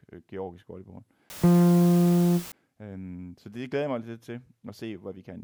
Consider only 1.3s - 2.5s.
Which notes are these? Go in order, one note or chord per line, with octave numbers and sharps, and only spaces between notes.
F3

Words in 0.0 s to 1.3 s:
øh, georgisk volleyball.